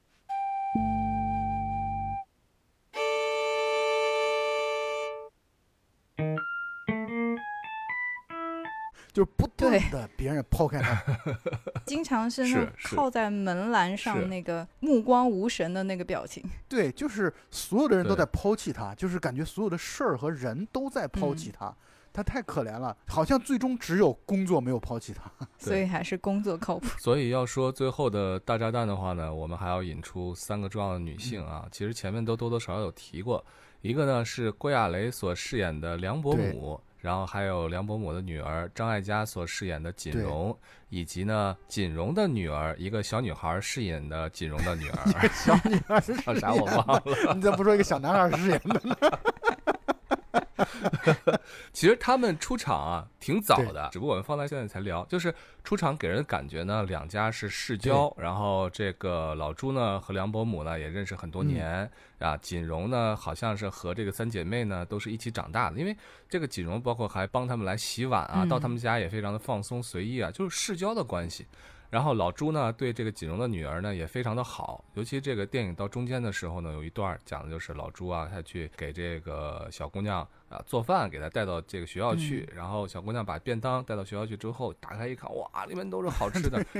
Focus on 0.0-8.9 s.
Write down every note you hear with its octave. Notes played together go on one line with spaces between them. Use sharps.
G5
G1 A3
A4 D5
D#3
F6
A3
A#3
G#5
A5
B5
E4
A5